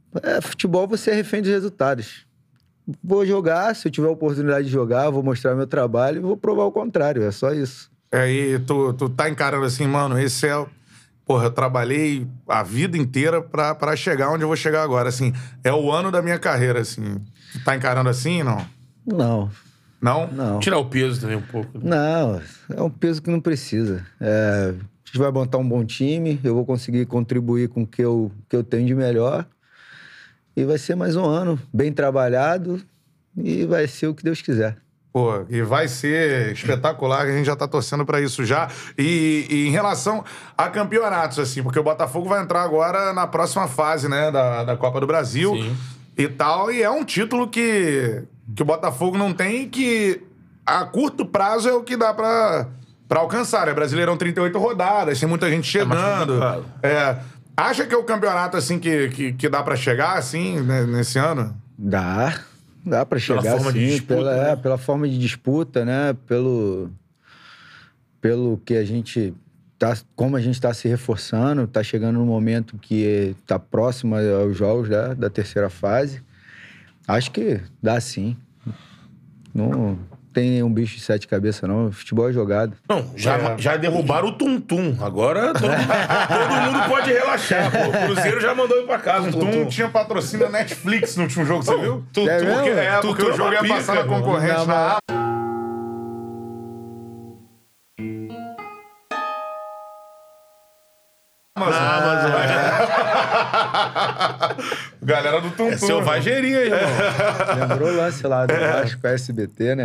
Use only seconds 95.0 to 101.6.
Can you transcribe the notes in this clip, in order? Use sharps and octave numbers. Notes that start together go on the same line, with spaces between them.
G2 A#2
A2
A#3
G#4
D#5 G#5 A5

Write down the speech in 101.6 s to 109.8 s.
mas- Amazon. Galera do Tum É selvageria, irmão. Lembrou o lance lá do Vasco com a SBT, né?